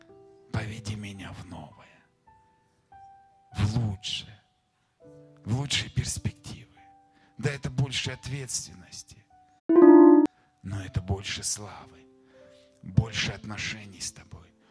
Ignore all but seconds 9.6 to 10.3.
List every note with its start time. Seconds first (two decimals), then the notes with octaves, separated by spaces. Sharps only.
9.69 E4
9.76 F4
9.82 D4
9.88 D#4